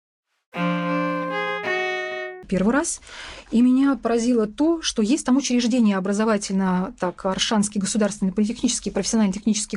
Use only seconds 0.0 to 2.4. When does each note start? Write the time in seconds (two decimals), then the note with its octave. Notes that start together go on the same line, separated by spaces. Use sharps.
0.54 F3 D4 C5
0.86 D4
1.32 G#4
1.63 F#4 D#5